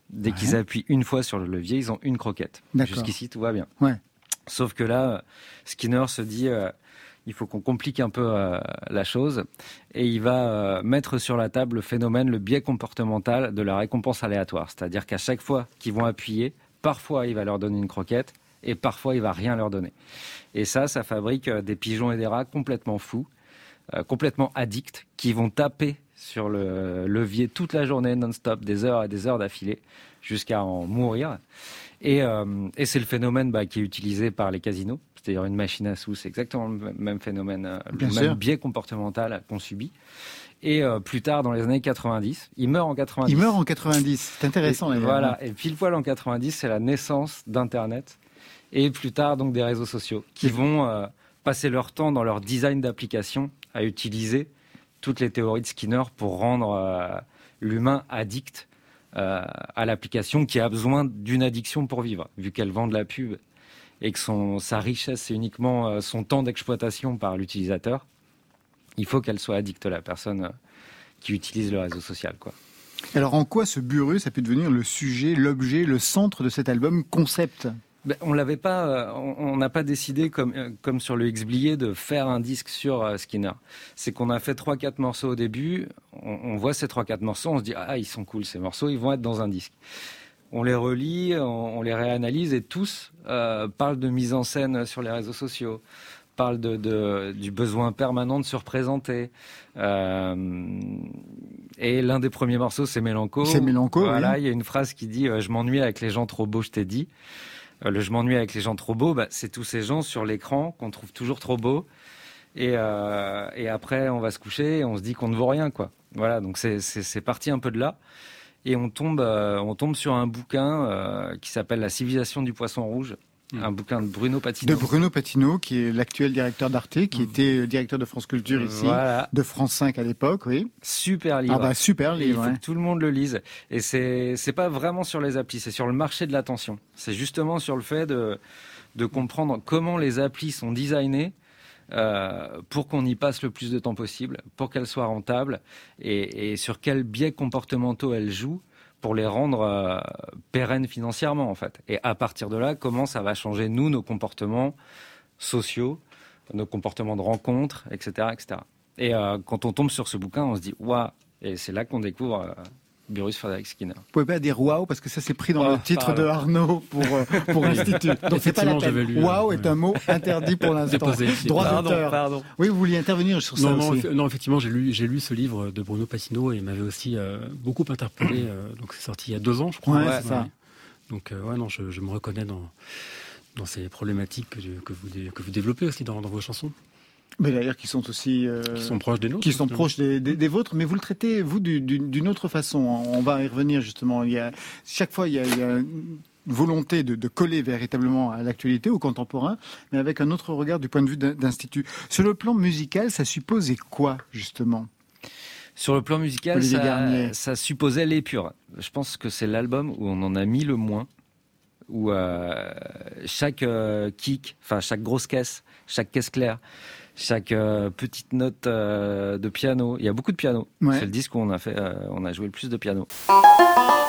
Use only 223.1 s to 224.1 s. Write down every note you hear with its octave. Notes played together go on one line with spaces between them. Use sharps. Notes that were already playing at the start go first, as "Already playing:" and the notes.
G3
G#5
F4
B3
D4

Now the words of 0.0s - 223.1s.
Dès qu'ils appuient une fois sur le levier, ils ont une croquette. Jusqu'ici, tout va bien. Ouais. Sauf que là, Skinner se dit, euh, il faut qu'on complique un peu euh, la chose, et il va euh, mettre sur la table le phénomène, le biais comportemental de la récompense aléatoire. C'est-à-dire qu'à chaque fois qu'ils vont appuyer, parfois il va leur donner une croquette, et parfois il va rien leur donner. Et ça, ça fabrique des pigeons et des rats complètement fous, complètement addicts, qui vont taper sur le levier toute la journée non-stop, des heures et des heures d'affilée, jusqu'à en mourir. Et, euh, et c'est le phénomène bah, qui est utilisé par les casinos. C'est-à-dire une machine à sous, c'est exactement le même phénomène, euh, le même biais comportemental qu'on subit. Et euh, plus tard, dans les années 90, il meurt en 90. Il meurt en 90, c'est intéressant Et, voilà, et pile poil en 90, c'est la naissance d'Internet et plus tard donc des réseaux sociaux qui vont euh, passer leur temps dans leur design d'application à utiliser toutes les théories de Skinner pour rendre euh, l'humain addict euh, à l'application qui a besoin d'une addiction pour vivre, vu qu'elle vend de la pub et que son, sa richesse c'est uniquement euh, son temps d'exploitation par l'utilisateur. Il faut qu'elle soit addicte la personne qui utilise le réseau social, quoi. Alors en quoi ce Burus a pu devenir le sujet, l'objet, le centre de cet album concept? On l'avait pas, euh, on n'a pas décidé comme euh, comme sur le X-Blié de faire un disque sur euh, Skinner. C'est qu'on a fait trois quatre morceaux au début. On, on voit ces trois quatre morceaux, on se dit ah ils sont cool ces morceaux, ils vont être dans un disque. On les relit, on, on les réanalyse et tous euh, parlent de mise en scène sur les réseaux sociaux, parlent de, de- du besoin permanent de se représenter. Euh, et l'un des premiers morceaux c'est Mélanco. C'est Mélanco, Voilà, oui. il y a une phrase qui dit je m'ennuie avec les gens trop beaux, je t'ai dit. Euh, le je m'ennuie avec les gens trop beaux, bah, c'est tous ces gens sur l'écran qu'on trouve toujours trop beaux. Et, euh, et après, on va se coucher et on se dit qu'on ne vaut rien, quoi. Voilà, donc c'est- parti un peu de là. Et on tombe, euh, on tombe sur un bouquin euh, qui s'appelle La civilisation du poisson rouge un bouquin de Bruno Patino. De Bruno Patino, qui est l'actuel directeur d'Arte, qui était directeur de France Culture ici, Voilà. de France 5 à l'époque, oui. Super livre. Ah bah super Et il livre. faut hein. que tout le monde le lise. Et c'est c'est pas vraiment sur les applis, c'est sur le marché de l'attention. C'est justement sur le fait de de comprendre comment les applis sont designées euh, pour qu'on y passe le plus de temps possible, pour qu'elles soient rentables et, et sur quels biais comportementaux elles jouent pour les rendre euh, pérennes financièrement en fait. Et à partir de là, comment ça va changer nous nos comportements sociaux, nos comportements de rencontre, etc., etc. Et euh, quand on tombe sur ce bouquin, on se dit waouh Et c'est là qu'on découvre euh, Burrus Skinner. Vous pouvez pas dire waouh parce que ça c'est pris dans Oh, le titre pardon. de Arnaud pour euh, pour l'Institut. Donc c'est pas la peine. Waouh euh, est un mot interdit pour l'instant. Droit d'auteur. pardon. Oui, vous vouliez intervenir sur ça Non, aussi. eff- non, effectivement, j'ai lu, j'ai lu ce livre de Bruno Pacino et il m'avait aussi euh, beaucoup interpellé. euh, donc, c'est sorti il y a deux ans, je crois. Ouais, c'est ça. Donc, euh, ouais, non, je, je me reconnais dans dans ces problématiques que, que vous que vous développez aussi dans, dans vos chansons, Mais d'ailleurs qui sont aussi euh, qui sont proches des nôtres. qui sont proches des, des- des vôtres, mais vous le traitez vous du- d'une autre façon. On va y revenir justement. Il y a chaque fois il y a, il y a une volonté de, de coller véritablement à l'actualité, au contemporain, mais avec un autre regard du point de vue d'institut. Sur le plan musical, ça supposait quoi justement? Sur le plan musical, ça, ça supposait l'épure. Je pense que c'est l'album où on en a mis le moins, où euh, chaque euh, kick, enfin chaque grosse caisse, chaque caisse claire, chaque euh, petite note euh, de piano. Il y a beaucoup de piano. Ouais. C'est le disque où on a fait, euh, on a joué le plus de piano.